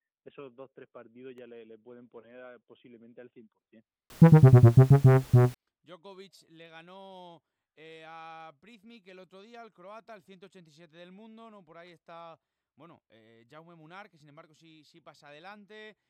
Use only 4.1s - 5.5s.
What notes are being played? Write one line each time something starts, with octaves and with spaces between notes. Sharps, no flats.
E3
D#3
C3
B2
A#2
C3
C#3
C3
B2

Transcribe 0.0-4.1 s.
esos dos, tres partidos ya le, pueden poner posiblemente al 100%.